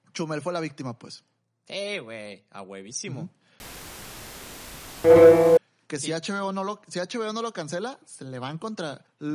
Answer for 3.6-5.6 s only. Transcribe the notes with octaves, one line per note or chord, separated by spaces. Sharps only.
E3
F3
E3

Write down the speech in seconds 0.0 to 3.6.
Chumel fue la víctima, pues. Eh, güey, a huevísimo.